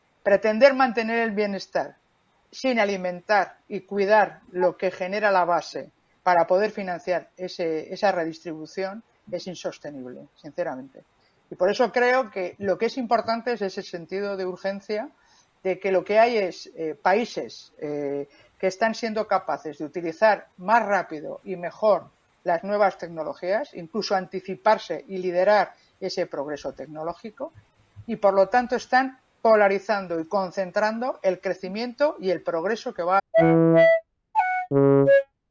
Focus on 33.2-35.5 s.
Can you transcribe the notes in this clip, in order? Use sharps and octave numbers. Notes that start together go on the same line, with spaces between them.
E5
E3 F#5
E5
A5
F#5
C#3
C#5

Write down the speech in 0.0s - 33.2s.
Pretender mantener el bienestar sin alimentar y cuidar lo que genera la base para poder financiar ese, esa redistribución es insostenible, sinceramente. Y por eso creo que lo que es importante es ese sentido de urgencia de que lo que hay es eh, países eh, que están siendo capaces de utilizar más rápido y mejor las nuevas tecnologías, incluso anticiparse y liderar ese progreso tecnológico, y por lo tanto están polarizando y concentrando el crecimiento y el progreso que va